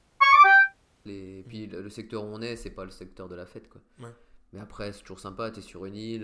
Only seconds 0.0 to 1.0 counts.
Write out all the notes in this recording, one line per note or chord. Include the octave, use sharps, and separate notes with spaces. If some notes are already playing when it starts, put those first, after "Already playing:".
C#6
D6
G5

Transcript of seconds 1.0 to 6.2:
Les... Puis le, secteur où on est, c'est pas le secteur de la fête, quoi. Ouais. Mais après, c'est toujours sympa. T'es sur une île.